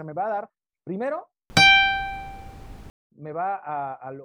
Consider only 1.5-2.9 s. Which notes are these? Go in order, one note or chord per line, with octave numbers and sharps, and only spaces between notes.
G5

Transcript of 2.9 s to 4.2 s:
me va a,